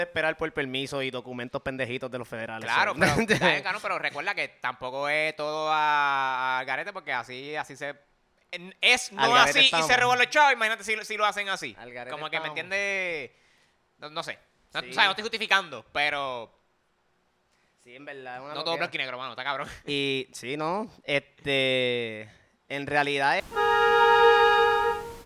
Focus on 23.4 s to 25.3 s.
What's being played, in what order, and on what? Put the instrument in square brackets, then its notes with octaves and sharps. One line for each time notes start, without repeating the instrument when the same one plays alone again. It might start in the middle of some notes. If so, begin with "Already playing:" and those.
[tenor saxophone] G#4 [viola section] A#4